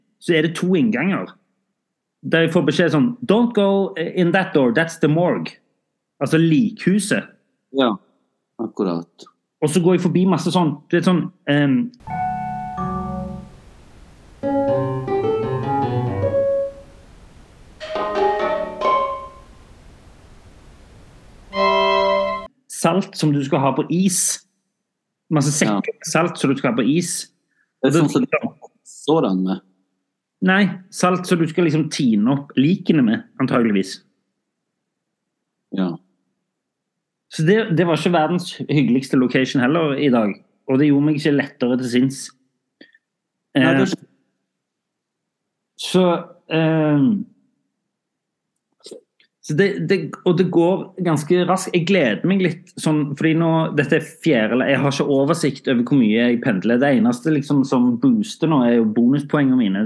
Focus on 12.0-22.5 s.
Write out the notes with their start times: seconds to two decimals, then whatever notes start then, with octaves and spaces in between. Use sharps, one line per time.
12.07 C#3 F3 G#3 F#5 A5
12.77 D2 C#3 F#3 G#3 D6
14.43 C#4
14.68 C3
15.07 G4
15.23 A4
15.43 C3
15.63 C#3
15.82 B2
16.06 G2
16.22 C#5
17.81 D#5
17.95 G#3 D#4
18.15 G4 G#4 D#5
18.39 F#3 A3 D4
18.81 C#5 D#5 C6
21.53 G3 E5 C6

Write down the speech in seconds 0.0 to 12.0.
så er det to innganger. Der jeg får beskjed sånn Don't go in that door, that's the morgue. Altså likhuset. ja. Akkurat. Og så går jeg forbi masse sånn, det er sånn um,